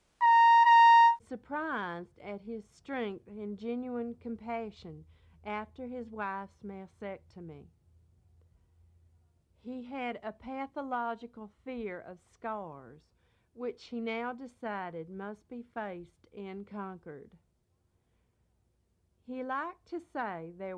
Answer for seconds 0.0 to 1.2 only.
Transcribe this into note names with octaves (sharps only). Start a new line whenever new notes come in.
A#5
A#5